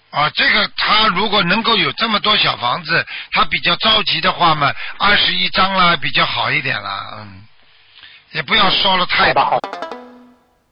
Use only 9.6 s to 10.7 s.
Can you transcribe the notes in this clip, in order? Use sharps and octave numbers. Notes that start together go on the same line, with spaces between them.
G3
F3
E4
B3